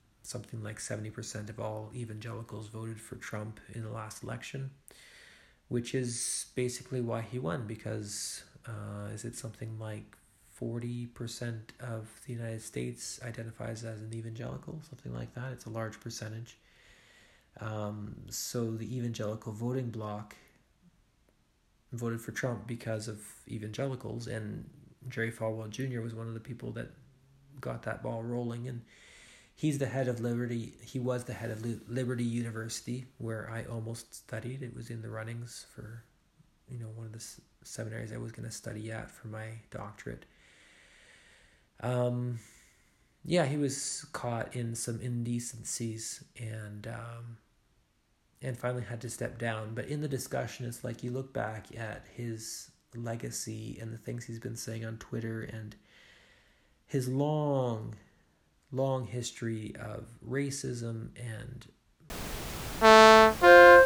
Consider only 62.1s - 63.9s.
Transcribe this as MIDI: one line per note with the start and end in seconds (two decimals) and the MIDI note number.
62.83 63.29 57
63.43 63.77 65
63.43 63.82 72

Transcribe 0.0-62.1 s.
something like 70% of all evangelicals voted for Trump in the last election, which is basically why he won, because uh, is it something like 40% of the United States identifies as an evangelical, something like that. It's a large percentage. Um, so the evangelical voting bloc voted for Trump because of evangelicals, and Jerry Falwell Jr. was one of the people that got that ball rolling. And he's the head of Liberty. He was the head of Liberty University, where I almost studied. It was in the runnings for, you know, one of the seminaries I was going to study at for my doctorate. Um, yeah, he was caught in some indecencies and um, and finally had to step down. But in the discussion, it's like you look back at his legacy and the things he's been saying on Twitter and his long, long history of racism and